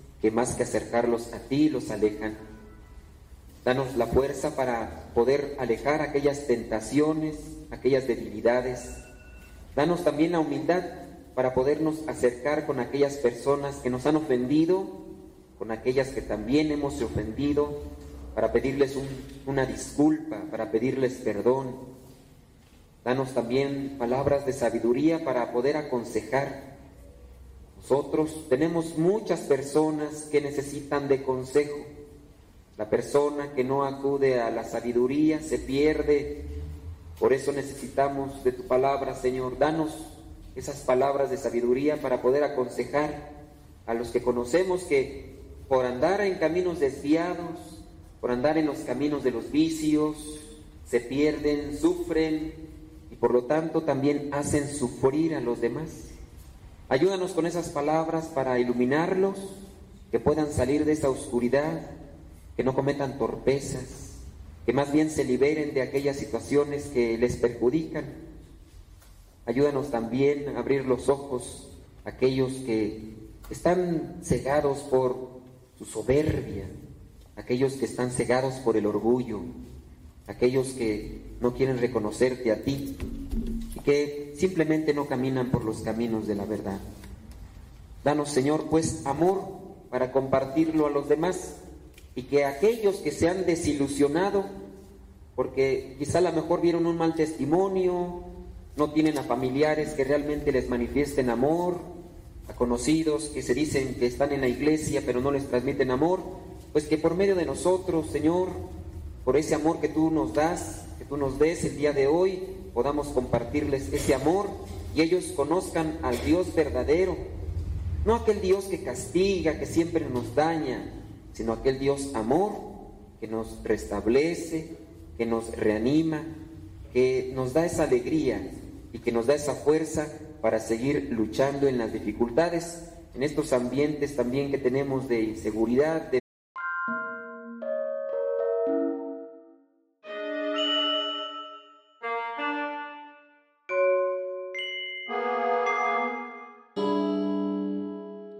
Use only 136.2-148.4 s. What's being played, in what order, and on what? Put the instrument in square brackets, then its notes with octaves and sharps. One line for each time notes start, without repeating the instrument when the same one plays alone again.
[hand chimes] C6 F6 G6
A#3
C#5 D#5
A#4 C#5
A#4 E5
C#4 E4
[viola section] D4 G#4 D#5
[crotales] E6 F7 F#7
[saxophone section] A#3
D4
[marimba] F#4 C#5 C6 [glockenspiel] D7
[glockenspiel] C7 F#7
[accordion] A#3 B3 G#4
[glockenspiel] G#5 D6 C7
[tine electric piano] G3 D4 [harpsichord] E4 G#4